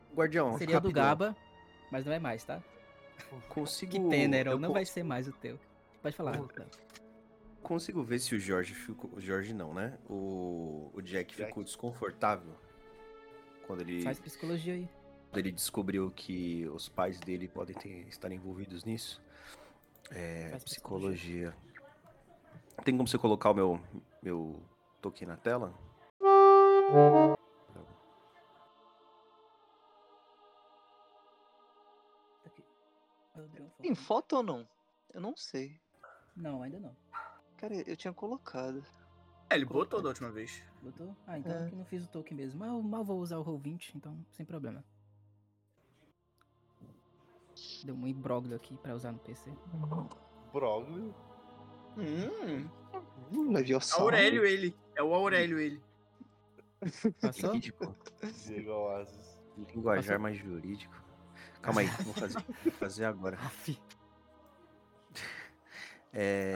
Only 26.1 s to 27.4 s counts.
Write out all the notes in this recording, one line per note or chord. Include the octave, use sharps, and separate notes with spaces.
G4
D3
D#4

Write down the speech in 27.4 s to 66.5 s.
Tá. Tem foto ou não? Eu não sei. Não, ainda não. Cara, eu tinha colocado. É, ele botou da última vez. Botou? Ah, então É. aqui não fiz o token mesmo. Mas eu mal vou usar o Roll20, então sem problema. Deu um imbróglio aqui pra usar no PC. Broglio. Hum, Hum, Leviosa. Aurélio ele. É o Aurélio ele. Passou? Jurídico. Linguajar mais jurídico. Calma aí, vou fazer, vou fazer agora. É...